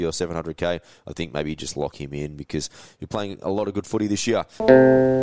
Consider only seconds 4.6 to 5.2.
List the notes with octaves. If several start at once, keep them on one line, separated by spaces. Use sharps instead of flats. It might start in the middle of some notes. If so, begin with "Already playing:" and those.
Already playing: A3
C3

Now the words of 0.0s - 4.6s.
your 700k, I think maybe just lock him in because you're playing a lot of good footy this year.